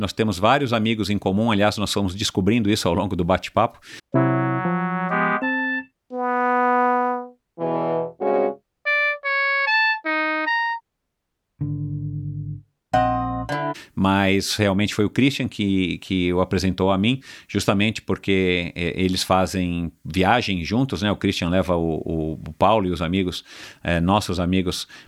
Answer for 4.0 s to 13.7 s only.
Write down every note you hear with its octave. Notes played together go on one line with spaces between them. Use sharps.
C3 F#3 E4
F3
G#3 B3 G4
C4 A5
B3
E2 B2 E3
G2 C#3 G#3 C4 C#4 F#4
D5
C#5
A5
D#4
A#5
G#1 D3
A#1 C4 D#5 F#5
D3 E4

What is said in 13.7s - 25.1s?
mas realmente foi o Christian que, que o apresentou a mim, justamente porque é, eles fazem viagem juntos, né? O Christian leva o, o Paulo e os amigos é, nossos amigos